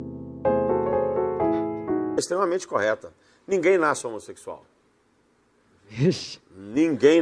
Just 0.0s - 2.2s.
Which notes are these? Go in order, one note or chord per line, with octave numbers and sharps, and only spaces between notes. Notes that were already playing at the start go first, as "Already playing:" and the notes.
Already playing: E2 C3 A3
E2 C3 E3 A3 G#4 C5
F#4 A4
C#5
G#4 C5
F#4 A4
A2 E3 A3 E4 G#4
D#4 F#4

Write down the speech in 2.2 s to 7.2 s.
é extremamente correta. Ninguém nasce homossexual. Ninguém